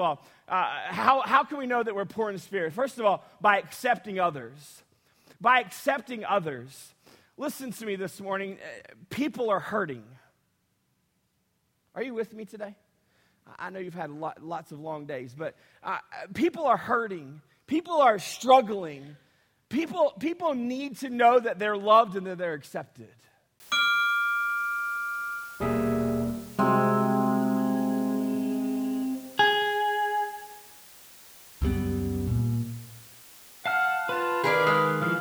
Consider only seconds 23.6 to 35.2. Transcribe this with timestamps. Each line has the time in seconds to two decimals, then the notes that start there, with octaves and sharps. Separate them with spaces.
23.72 D6 F6 D7
25.60 D#1 B2 G3 A#3 G#4 E5
26.59 C3 G3 G#3 C4 F#4
29.39 G#4
31.62 C#2 F#2 G3 B3
32.27 A#2
33.66 F5 F#5 A5 F6
34.09 F4 B4 A5
34.44 D#3 G#4 A#4 B4 D5 F5
34.67 G#3
35.02 E3 F3 F5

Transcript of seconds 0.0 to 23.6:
all, uh, how, how can we know that we're poor in spirit? First of all, by accepting others. By accepting others. Listen to me this morning. Uh, people are hurting. Are you with me today? I know you've had lot, lots of long days, but uh, people are hurting. People are struggling. People, people need to know that they're loved and that they're accepted.